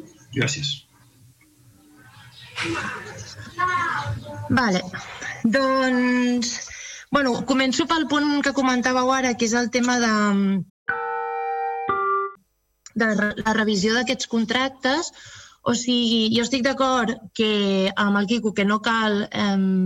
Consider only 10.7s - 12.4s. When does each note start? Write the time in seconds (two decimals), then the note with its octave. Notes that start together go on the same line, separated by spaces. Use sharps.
10.89 A#4 G5 A5 E6 F#6
11.89 G4 D6 F6